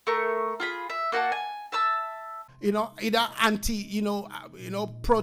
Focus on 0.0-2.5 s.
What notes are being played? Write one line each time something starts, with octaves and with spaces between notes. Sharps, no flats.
A3 A#4 C#6
F4 G#4 B5
E5
A#3 F#4 F#5 A5
G#5
E5 A5 E6